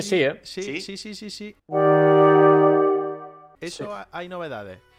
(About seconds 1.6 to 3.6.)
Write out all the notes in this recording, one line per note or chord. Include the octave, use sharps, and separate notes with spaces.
D#3 G4 D5 F#5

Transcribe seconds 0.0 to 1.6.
sí, ¿eh? Sí, ¿Sí? sí, sí, sí, sí.